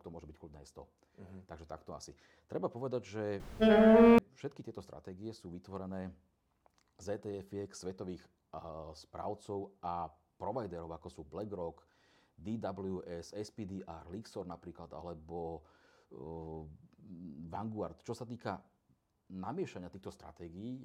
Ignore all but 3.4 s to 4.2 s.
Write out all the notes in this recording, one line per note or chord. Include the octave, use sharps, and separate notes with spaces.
A3
G#3
A3
A#3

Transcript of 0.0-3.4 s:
to môže byť kľudne aj 100. Uh-huh. Takže takto asi. Treba povedať, že